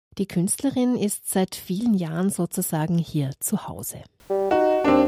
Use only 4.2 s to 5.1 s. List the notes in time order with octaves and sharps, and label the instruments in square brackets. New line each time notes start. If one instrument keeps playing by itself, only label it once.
[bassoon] G3
[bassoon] D#4 [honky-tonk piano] F#4
[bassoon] D#2 [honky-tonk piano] C4 D4